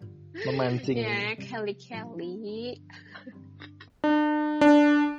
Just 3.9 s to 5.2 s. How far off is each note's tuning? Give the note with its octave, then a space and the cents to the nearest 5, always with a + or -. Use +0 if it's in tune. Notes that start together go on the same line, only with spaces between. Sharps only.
D4 +40
D4 +0